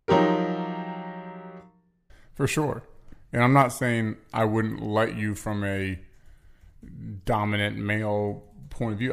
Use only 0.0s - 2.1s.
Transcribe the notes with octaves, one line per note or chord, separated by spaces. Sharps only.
F3 F#3 D#4 G4 A#4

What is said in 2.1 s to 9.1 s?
for sure. And I'm not saying I wouldn't let you from a dominant male point of view.